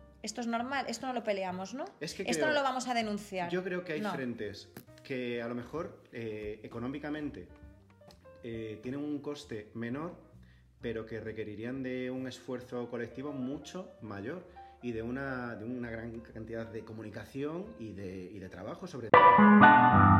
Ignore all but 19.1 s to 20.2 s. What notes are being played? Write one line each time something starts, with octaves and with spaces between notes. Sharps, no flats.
B4 D5 B5
G#3
B2 D4 D#5 F#5 A5
E2 G2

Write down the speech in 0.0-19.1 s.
Esto es normal, esto no lo peleamos, ¿no? Es que esto creo- no lo vamos a denunciar. Yo creo que hay No. frentes que a lo mejor eh, económicamente eh, tienen un coste menor, pero que requerirían de un esfuerzo colectivo mucho mayor y de una, de una gran cantidad de comunicación y de, y de trabajo sobre